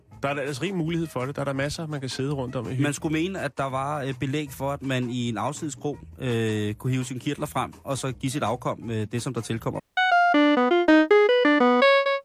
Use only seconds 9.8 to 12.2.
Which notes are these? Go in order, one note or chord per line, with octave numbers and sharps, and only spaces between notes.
F#5
F5
D4
B3
F4
D#4
G#4
B4
D4
B3
C#5
C#5